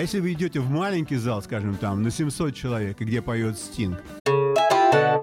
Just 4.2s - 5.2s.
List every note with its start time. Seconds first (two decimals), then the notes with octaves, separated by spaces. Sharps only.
4.26 C#3
4.56 E5 G#5
4.70 E4 F4 G4
4.92 B2 D3 F#5 A5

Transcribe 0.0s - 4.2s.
если вы идете в маленький зал, скажем, там, на 700 человек, и где поет Стинг,